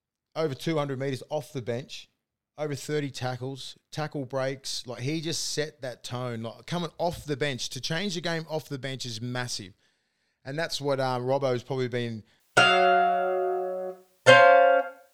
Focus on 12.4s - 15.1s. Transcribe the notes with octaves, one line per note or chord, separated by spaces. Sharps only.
F#3 D#5 F5
C#4 C5 F5 A5